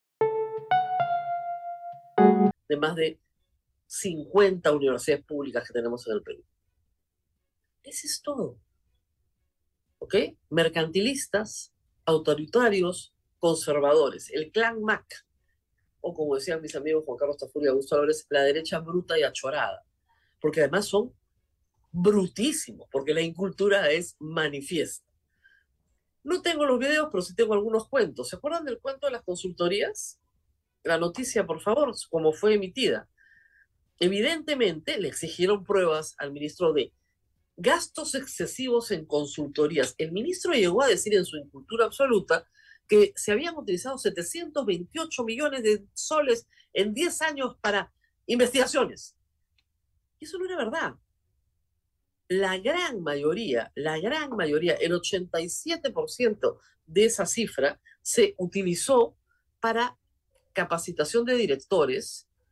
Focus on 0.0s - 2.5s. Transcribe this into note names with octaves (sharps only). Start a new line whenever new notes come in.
A4
F#5
F5
G3 A3 F#4 G#4 F#5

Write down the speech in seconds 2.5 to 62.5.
de más de 50 universidades públicas que tenemos en el Perú. Ese es todo. ¿Ok? Mercantilistas, autoritarios, conservadores, el clan MAC, o como decían mis amigos Juan Carlos Tafuri y Augusto Álvarez, la derecha bruta y achorada, porque además son brutísimos, porque la incultura es manifiesta. No tengo los videos, pero sí tengo algunos cuentos. ¿Se acuerdan del cuento de las consultorías? La noticia, por favor, como fue emitida. Evidentemente le exigieron pruebas al ministro de gastos excesivos en consultorías. El ministro llegó a decir en su incultura absoluta que se habían utilizado 728 millones de soles en 10 años para investigaciones. Y eso no era verdad la gran mayoría, la gran mayoría, el 87% de esa cifra se utilizó para capacitación de directores,